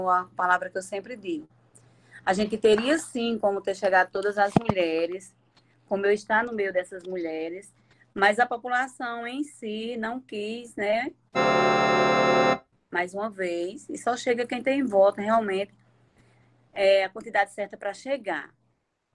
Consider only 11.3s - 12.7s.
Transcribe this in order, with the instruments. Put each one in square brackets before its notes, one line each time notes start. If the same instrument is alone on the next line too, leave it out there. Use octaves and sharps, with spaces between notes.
[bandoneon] D2 C3 F#3 C4 F5 E6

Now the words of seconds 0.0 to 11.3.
uma palavra que eu sempre digo. A gente teria sim como ter chegado todas as mulheres, como eu estar no meio dessas mulheres, mas a população em si não quis, né?